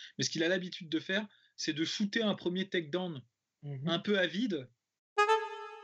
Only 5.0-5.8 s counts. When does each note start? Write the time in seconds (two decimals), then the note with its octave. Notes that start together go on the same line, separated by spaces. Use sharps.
5.18 G#4
5.28 A4